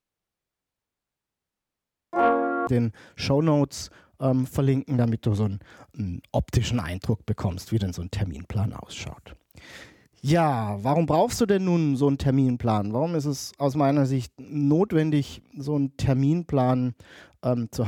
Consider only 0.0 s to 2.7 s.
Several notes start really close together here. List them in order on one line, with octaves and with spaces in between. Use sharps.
F4 C#4 A#3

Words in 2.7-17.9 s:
den Show Notes ähm, verlinken, damit du so einen, einen optischen Eindruck bekommst, wie denn so ein Terminplan ausschaut. Ja, warum brauchst du denn nun so einen Terminplan? Warum ist es aus meiner Sicht notwendig, so einen Terminplan ähm, zu